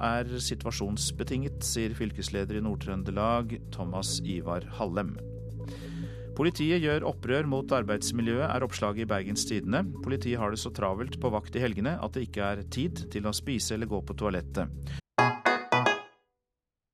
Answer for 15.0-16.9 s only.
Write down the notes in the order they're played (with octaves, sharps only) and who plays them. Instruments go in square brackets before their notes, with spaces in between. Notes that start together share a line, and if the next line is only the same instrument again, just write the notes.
[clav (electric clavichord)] B2 [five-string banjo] G#4
[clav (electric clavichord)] B3 G#4 [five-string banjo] F#4
[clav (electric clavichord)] B2 [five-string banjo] B4
[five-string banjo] G#4